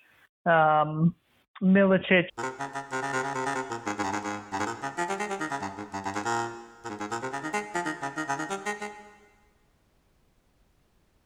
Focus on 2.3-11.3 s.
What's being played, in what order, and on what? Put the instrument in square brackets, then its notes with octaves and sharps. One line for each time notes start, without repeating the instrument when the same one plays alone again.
[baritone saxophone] A#2
C3
C#3
C#3
C3
C#3
C3
C#3
C3
C#3
C3
A#2
G#2
G#2
G2
G#2
G#2
G2
G#2
A#2
C#3
F3
G3
G#3
G3
D#3
C#3
G2
G#2
G2
G2
G#2
A#2
A#2
G#2
G#2
A#2
C3
C#3
D#3
G#3
F3
D#3
C#3
D#3
C#3
D#3
G3
G#3
G#3